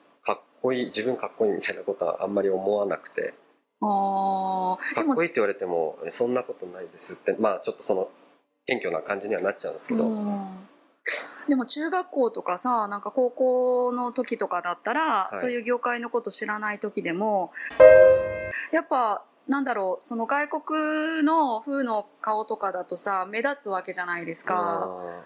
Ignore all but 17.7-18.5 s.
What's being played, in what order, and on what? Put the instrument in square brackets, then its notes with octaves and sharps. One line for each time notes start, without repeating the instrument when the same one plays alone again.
[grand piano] C5 D#5